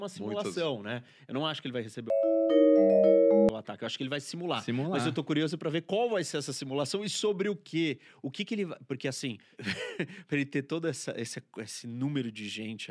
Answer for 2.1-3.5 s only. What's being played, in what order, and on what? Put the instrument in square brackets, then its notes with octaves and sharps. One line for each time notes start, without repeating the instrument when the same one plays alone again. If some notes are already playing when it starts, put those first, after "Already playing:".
Already playing: [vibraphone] C#5 E5
E4
D#4 A#4 C#5
G3 E5
D#5
E4 A#4 C#5
G#3